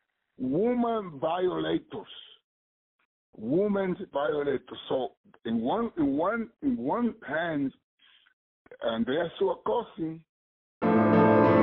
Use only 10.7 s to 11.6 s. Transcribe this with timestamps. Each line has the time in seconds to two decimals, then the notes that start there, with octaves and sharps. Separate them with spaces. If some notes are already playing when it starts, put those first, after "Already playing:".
10.82 A2 F3 D4 A4
11.12 A2 F3 D4 A4
11.43 A2 A3 C4 A4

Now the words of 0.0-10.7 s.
woman violators, women violators. So in one in one in one hand, Andrea Suacosi